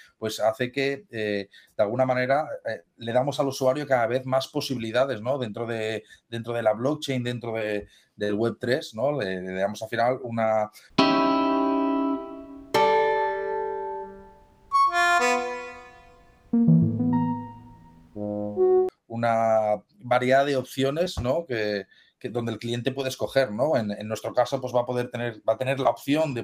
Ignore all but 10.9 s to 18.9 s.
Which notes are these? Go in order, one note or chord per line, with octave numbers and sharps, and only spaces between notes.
C#4 D#4 E4 G4
G3 A4
C#6
F4
B3
A#3
E3
A2
B3
A#5
G#2
F#4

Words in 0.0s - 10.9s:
pues hace que eh, de alguna manera le damos al usuario cada vez más posibilidades, ¿no? Dentro de, dentro de la blockchain, dentro de, del Web3, ¿no? Le, le, damos al final una,